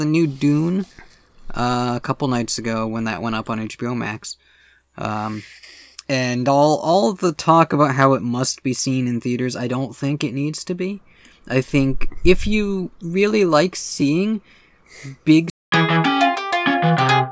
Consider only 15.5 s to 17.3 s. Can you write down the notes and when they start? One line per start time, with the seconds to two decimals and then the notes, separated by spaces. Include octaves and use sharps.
15.74 E3 G#4
15.90 E3
16.05 C#4 G4
16.21 F4
16.37 G4
16.52 F4
16.67 C#4
16.83 E3
16.98 C3 G4
17.09 G#4